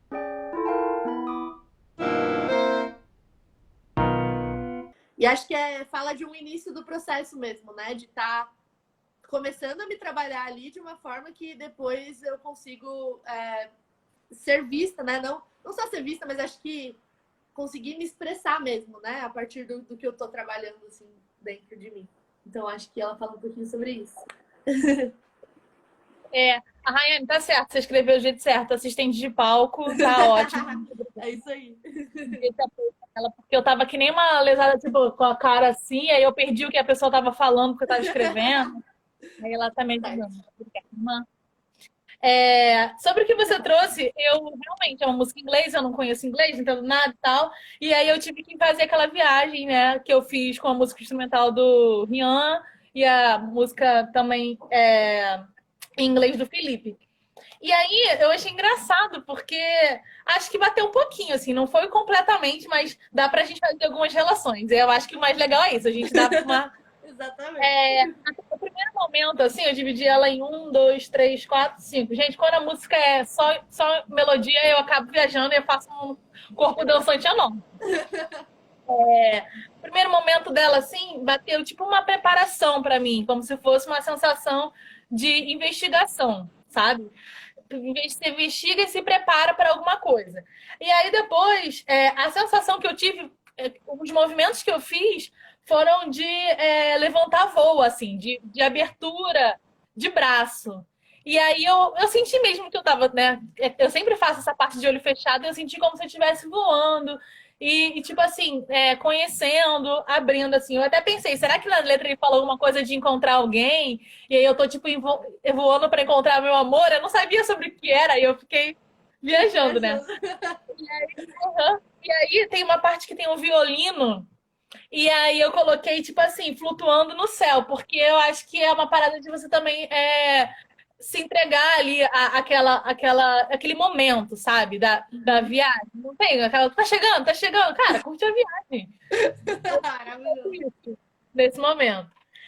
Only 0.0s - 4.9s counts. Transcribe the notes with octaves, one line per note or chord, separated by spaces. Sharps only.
C#4 G#4 D5 G5
E4 F4 A4
A#4 F5 G5 A5
B3 E4 B5
D6 D#6
G2 B2 D#3 F3 A#3 E4
A#3 C4 E4 C5
B1 D#3 B3 F4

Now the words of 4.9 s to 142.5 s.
E acho que é, fala de um início do processo mesmo, né? De estar tá começando a me trabalhar ali de uma forma que depois eu consigo é, ser vista, né? Não, não só ser vista, mas acho que conseguir me expressar mesmo, né? A partir do, do que eu estou trabalhando, assim, dentro de mim. Então, acho que ela fala um pouquinho sobre isso. É, a Rayane, tá certo, você escreveu o jeito certo, assistente de palco, tá ótimo. é isso aí. ela, porque eu tava que nem uma lesada, tipo, com a cara assim, aí eu perdi o que a pessoa tava falando, porque eu tava escrevendo. aí ela também tá é, sobre o que você trouxe, eu realmente é uma música em inglês, eu não conheço inglês, não entendo nada e tal. E aí eu tive que fazer aquela viagem, né, que eu fiz com a música instrumental do Rian e a música também é, em inglês do Felipe. E aí eu achei engraçado, porque acho que bateu um pouquinho, assim, não foi completamente, mas dá pra gente fazer algumas relações. Eu acho que o mais legal é isso, a gente dá uma. Exatamente. É, primeiro momento, assim, eu dividi ela em um, dois, três, quatro, cinco. Gente, quando a música é só, só melodia, eu acabo viajando e eu faço um corpo dançante enorme. É, primeiro momento dela, assim, bateu tipo uma preparação para mim, como se fosse uma sensação de investigação, sabe? você investiga e se prepara para alguma coisa. E aí depois, é, a sensação que eu tive, é, os movimentos que eu fiz foram de é, levantar voo, assim, de, de abertura de braço. E aí eu, eu senti mesmo que eu tava, né? É, eu sempre faço essa parte de olho fechado eu senti como se eu estivesse voando. E, e, tipo assim, é, conhecendo, abrindo, assim. Eu até pensei, será que na letra ele falou alguma coisa de encontrar alguém? E aí eu tô, tipo, voando para encontrar meu amor. Eu não sabia sobre o que era, e eu fiquei viajando, né? E aí, uhum. e aí tem uma parte que tem um violino. E aí eu coloquei, tipo assim, flutuando no céu, porque eu acho que é uma parada de você também é, se entregar ali a, aquela, aquela, aquele momento, sabe? Da, da viagem. Não tem aquela. Tá chegando, tá chegando. Cara, curte a viagem. Nesse momento.